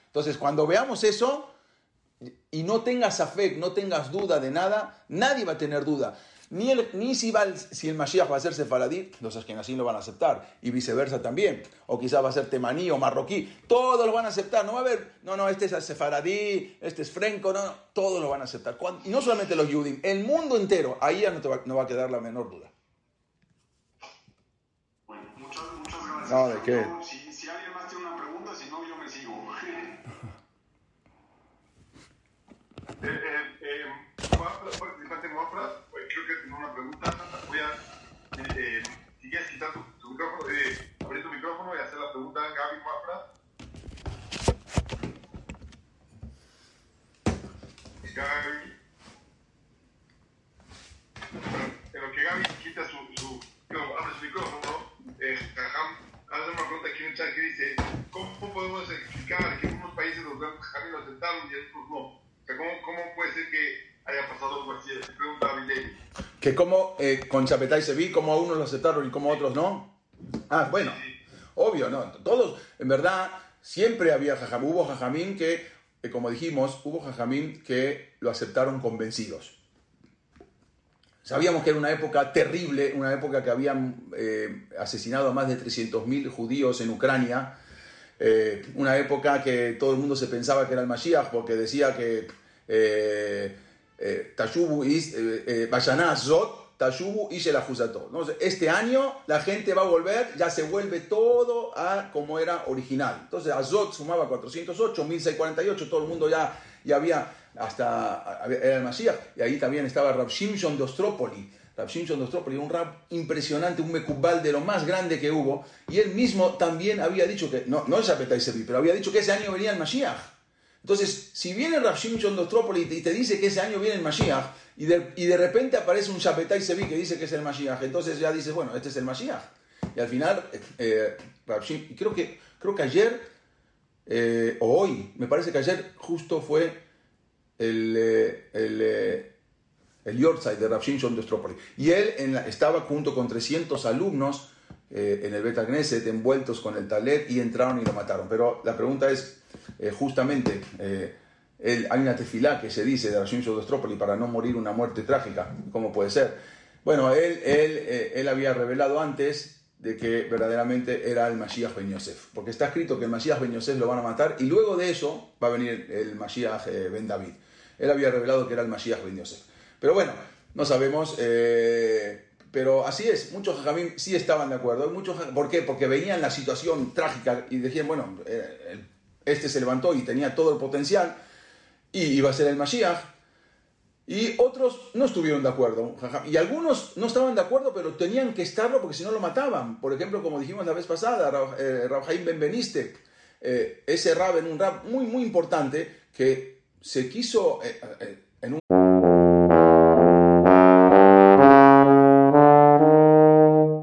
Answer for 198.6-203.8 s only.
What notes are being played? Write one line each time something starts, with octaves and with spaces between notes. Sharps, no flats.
F#2
F2
E2
F2
F#2
G2
C#3
C#3
D3
D#3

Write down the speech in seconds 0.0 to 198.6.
Entonces, cuando veamos eso y no tengas fe, no tengas duda de nada, nadie va a tener duda. Ni, el, ni si, va el, si el Mashiach va a ser sefaradí, los así lo van a aceptar, y viceversa también. O quizás va a ser temaní o marroquí, todos lo van a aceptar. No va a haber, no, no, este es sefaradí, este es frenco, no, no, todos lo van a aceptar. y no solamente los yudim, el mundo entero, ahí ya no, te va, no va a quedar la menor duda. Bueno, muchas, muchas gracias. No, ¿de qué? Eh, eh, eh, participante Mafra, creo que tiene una pregunta. Voy a, eh, si quieres quitar tu, tu micrófono, eh, abrir tu micrófono y hacer la pregunta a Gaby Mafra. Gaby. En lo que Gaby quita su, abre su micrófono, eh, hace una pregunta aquí en el chat que dice, ¿cómo podemos explicar que en unos países los Jajam lo aceptaron y en otros no? O sea, ¿cómo, ¿cómo puede ser que haya pasado algo así? Pregunta a Que como eh, con Chapetay se vi, como a unos lo aceptaron y como a otros no. Ah, bueno, obvio, ¿no? Todos, en verdad, siempre había Jajam, hubo Jajamín que, eh, como dijimos, hubo Jajamín que lo aceptaron convencidos. Sabíamos que era una época terrible, una época que habían eh, asesinado a más de 300.000 judíos en Ucrania, eh, una época que todo el mundo se pensaba que era el Mashiach porque decía que Tashubu is Zot, Tashubu y Este año la gente va a volver, ya se vuelve todo a como era original. Entonces Azot sumaba 408, 1648, todo el mundo ya, ya había hasta era el Masías, y ahí también estaba Rab Shimshon de Ostrópoli. Rab Shimshon de Ostrópoli, un rab impresionante, un mecubal de lo más grande que hubo, y él mismo también había dicho que, no, no es Apetai Sevi, pero había dicho que ese año venía el Mashiach. Entonces, si viene Rab Shimshon de Ostrópoli y te dice que ese año viene el Mashiach, y de, y de repente aparece un Shapetai Sevi que dice que es el Mashiach, entonces ya dices, bueno, este es el Mashiach. Y al final, eh, eh creo que, creo que ayer, eh, o hoy, me parece que ayer justo fue el, eh, el, el Yorkshire de Rav Shimshon de Y él en estaba junto con 300 alumnos eh, en el Beta envueltos con el talet y entraron y lo mataron. Pero la pregunta es, justamente, él, hay una tefilá que se dice de Shimshon de para no morir una muerte trágica. ¿Cómo puede ser? Bueno, él, él, él había revelado antes de que verdaderamente era el Mashiach Ben Yosef. Porque está escrito que el Mashiach Ben Yosef lo van a matar y luego de eso va a venir el Mashiach Ben David. Él había revelado que era el Mashiach Ben Yosef. Pero bueno, no sabemos. Eh, pero así es, muchos jajamim sí estaban de acuerdo. Muchos, ¿Por qué? Porque veían la situación trágica y decían, bueno, eh, este se levantó y tenía todo el potencial y iba a ser el Mashiach. Y otros no estuvieron de acuerdo. Y algunos no estaban de acuerdo, pero tenían que estarlo porque si no lo mataban. Por ejemplo, como dijimos la vez pasada, Rabjaim eh, Benveniste, ese rab en un rab muy, muy importante que se quiso, eh, eh, en un